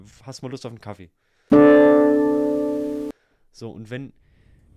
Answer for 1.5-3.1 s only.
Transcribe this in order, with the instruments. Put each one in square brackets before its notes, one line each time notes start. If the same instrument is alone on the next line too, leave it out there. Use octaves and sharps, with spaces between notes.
[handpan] C4 D4 A4 D5